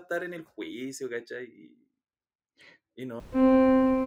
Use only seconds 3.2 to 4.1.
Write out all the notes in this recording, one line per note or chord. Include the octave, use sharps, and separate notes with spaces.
C4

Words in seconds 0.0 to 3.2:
estar en el juicio, ¿cachai? Y, y no.